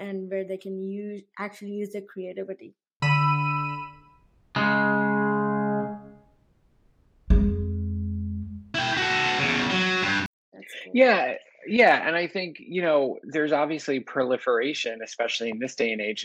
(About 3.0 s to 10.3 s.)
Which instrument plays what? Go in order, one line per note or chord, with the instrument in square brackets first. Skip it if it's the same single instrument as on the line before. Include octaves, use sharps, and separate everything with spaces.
[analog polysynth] D3 B5 E6 D#7
[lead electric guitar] C#3 G#3
[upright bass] F2 G#3
[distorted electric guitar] E4 G5
F#4 A4
E2 C#3
F#3
G2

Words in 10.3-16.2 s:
cool. Yeah, yeah, and I think you know there's obviously proliferation, especially in this day and age